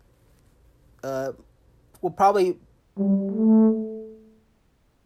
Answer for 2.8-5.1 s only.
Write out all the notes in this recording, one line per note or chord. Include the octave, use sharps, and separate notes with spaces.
G3
A3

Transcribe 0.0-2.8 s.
uh, will probably